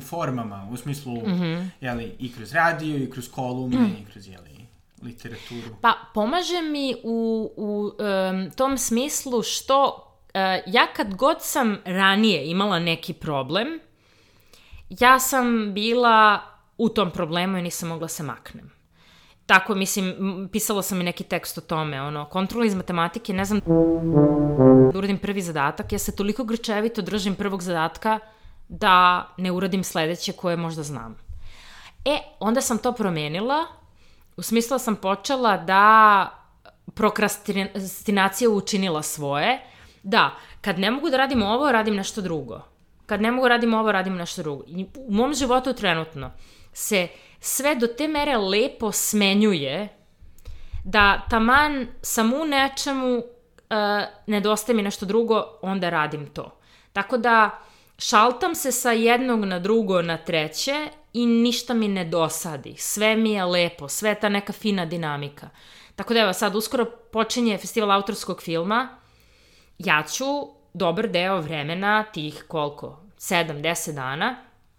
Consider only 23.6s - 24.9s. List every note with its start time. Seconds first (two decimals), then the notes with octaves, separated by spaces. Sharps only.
23.68 E3
24.13 D3
24.58 C3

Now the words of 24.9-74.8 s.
da uradim prvi zadatak, ja se toliko grčevito držim prvog zadatka da ne uradim sledeće koje možda znam. E, onda sam to promenila, u smislu sam počela da prokrastinacija učinila svoje, da, kad ne mogu da radim ovo, radim nešto drugo. Kad ne mogu da radim ovo, radim nešto drugo. I u mom životu trenutno se sve do te mere lepo smenjuje da taman sam u nečemu, uh, nedostaje mi nešto drugo, onda radim to. Tako da šaltam se sa jednog na drugo na treće i ništa mi ne dosadi. Sve mi je lepo, sve ta neka fina dinamika. Tako da evo sad uskoro počinje festival autorskog filma. Ja ću dobar deo vremena, tih koliko, 7-10 dana,